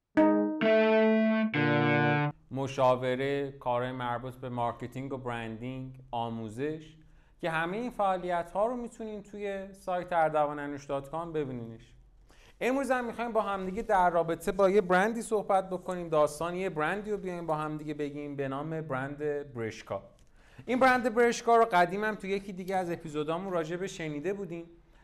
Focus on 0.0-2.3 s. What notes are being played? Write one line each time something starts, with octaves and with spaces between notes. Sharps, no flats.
G#3 D#4
A3 A4 E5
A#2 D3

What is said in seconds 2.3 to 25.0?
مشاوره کار مربوط به marketing و branding آموزش. که همه این فعالیت ها رو می‌تونین توی سایت اردوانانوش.com ببینینش. امروز هم می‌خوایم با همدیگه در رابطه با یه برندی صحبت بکنیم. داستان یه برندی رو بیایم با همدیگه بگیم به نام برند برشکا. این برند برشکا رو قدیم هم توی یکی دیگه از اپیزودامون راجع به شنیده بودیم.